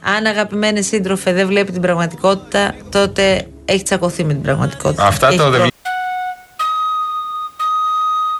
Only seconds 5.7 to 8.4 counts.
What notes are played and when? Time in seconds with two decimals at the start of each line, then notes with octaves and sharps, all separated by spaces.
5.85 F#5
6.59 D#6
7.60 D#6